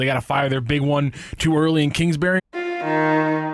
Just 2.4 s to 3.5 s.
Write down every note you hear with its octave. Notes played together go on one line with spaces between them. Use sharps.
F4
D#3